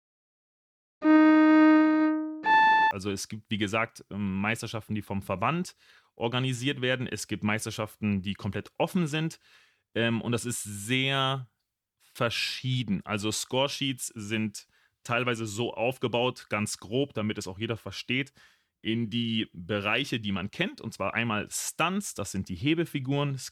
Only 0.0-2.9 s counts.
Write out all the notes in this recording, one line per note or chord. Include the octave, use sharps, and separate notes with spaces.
D#4
A5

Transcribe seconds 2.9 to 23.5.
Also es gibt, wie gesagt, ähm, Meisterschaften, die vom Verband organisiert werden. Es gibt Meisterschaften, die komplett offen sind. Ähm, und das ist sehr verschieden. Also Scoresheets sind teilweise so aufgebaut, ganz grob, damit es auch jeder versteht, in die Bereiche, die man kennt, und zwar einmal Stunts, das sind die Hebefiguren, es